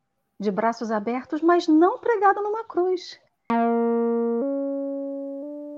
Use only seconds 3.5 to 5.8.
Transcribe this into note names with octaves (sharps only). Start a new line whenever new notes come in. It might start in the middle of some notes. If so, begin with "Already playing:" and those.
Already playing: A#3
C#4
D4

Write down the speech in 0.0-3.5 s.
De braços abertos, mas não pregado numa cruz.